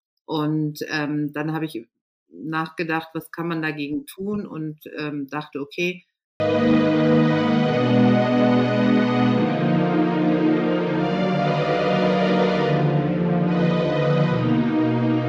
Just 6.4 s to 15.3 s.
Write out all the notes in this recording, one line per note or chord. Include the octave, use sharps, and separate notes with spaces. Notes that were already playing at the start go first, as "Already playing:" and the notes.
Already playing: G#2 D#3 A#3 B4 D#5
B4 D#5
D#5 F#5
B2 G#3 B3 D4 D#5 F#5
D3 F3 A#3 D#4
D#2 D3 F#3 D5 F5
B4 D#5
A#4 D5
D#2 D3 F3
B4 D#5
B2 A#3 D#4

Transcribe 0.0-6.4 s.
Und ähm, dann habe ich nachgedacht, was kann man dagegen tun und ähm, dachte, okay,